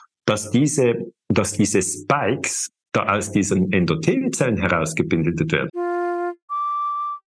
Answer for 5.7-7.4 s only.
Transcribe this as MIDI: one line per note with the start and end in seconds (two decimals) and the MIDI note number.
5.74 6.29 65
6.50 7.14 86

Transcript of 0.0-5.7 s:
dass diese, dass diese Spikes da aus diesen Endothelzellen herausgebildet werden.